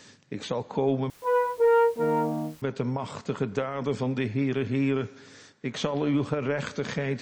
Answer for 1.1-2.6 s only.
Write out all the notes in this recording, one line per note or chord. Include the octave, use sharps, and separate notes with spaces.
B4
A#4
D#3 A#3 A#4